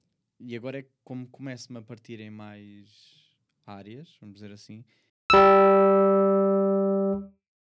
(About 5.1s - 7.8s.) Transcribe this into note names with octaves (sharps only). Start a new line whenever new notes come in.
G3 E6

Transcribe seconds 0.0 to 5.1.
e agora é que como começo-me a partir em mais áreas, vamos dizer assim,